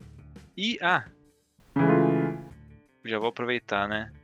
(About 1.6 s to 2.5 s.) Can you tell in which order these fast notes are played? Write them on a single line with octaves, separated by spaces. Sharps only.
C#3 E3 G#3 A3 F4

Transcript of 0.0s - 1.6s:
E, ah,